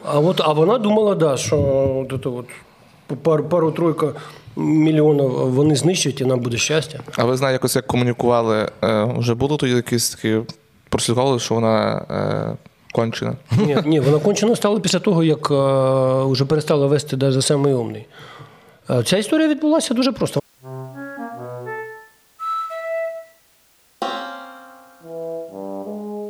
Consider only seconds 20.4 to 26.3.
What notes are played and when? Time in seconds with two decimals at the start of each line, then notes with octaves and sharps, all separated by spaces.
20.60 C3
20.91 C#4
21.18 A#3
21.33 B2
21.65 A4
22.40 E6
22.70 E5
24.02 A#3 C4 C#4
25.03 E3
25.51 G2
25.85 G#3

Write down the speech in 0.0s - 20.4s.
А от а вона думала, да, що от, от, пару, пару-тройка мільйонів вони знищать і нам буде щастя. А ви знаєте, якось як комунікували? Е, вже було тоді якісь такі прослідкували, що вона е, кончена? Ні, ні, вона кончено стала після того, як е, вже перестала вести навіть самий умний. Е, Ця історія відбулася дуже просто.